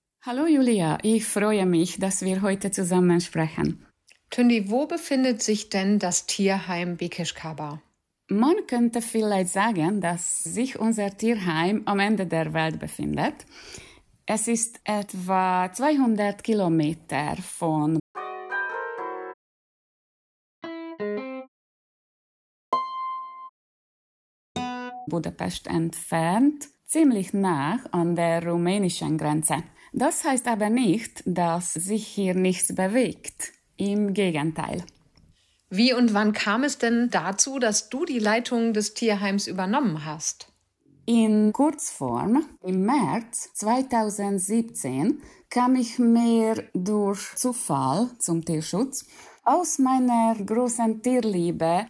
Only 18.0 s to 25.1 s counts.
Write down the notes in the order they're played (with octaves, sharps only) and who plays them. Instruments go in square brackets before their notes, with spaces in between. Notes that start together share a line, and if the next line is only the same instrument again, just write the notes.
[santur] G#3 F#4 D5 D#5
B4 D#5 G5 A#5
A4 A#4 C5
F#3 E4
[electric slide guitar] E4
G#3
C4
[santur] C6
[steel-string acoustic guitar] B3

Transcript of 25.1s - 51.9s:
Budapest entfernt, ziemlich nah an der rumänischen Grenze. Das heißt aber nicht, dass sich hier nichts bewegt. Im Gegenteil. Wie und wann kam es denn dazu, dass du die Leitung des Tierheims übernommen hast? In Kurzform, im März 2017 kam ich mehr durch Zufall zum Tierschutz. Aus meiner großen Tierliebe